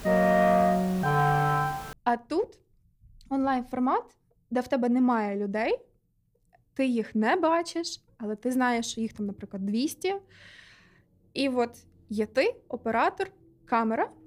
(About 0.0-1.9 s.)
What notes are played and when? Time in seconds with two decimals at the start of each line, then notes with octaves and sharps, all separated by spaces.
0.05 F#3 A#3 D#5
1.03 D3 G5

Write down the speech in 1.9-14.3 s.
А тут онлайн формат, де в тебе немає людей, ти їх не бачиш, але ти знаєш, що їх там, наприклад, 200. І от є ти, оператор, камера,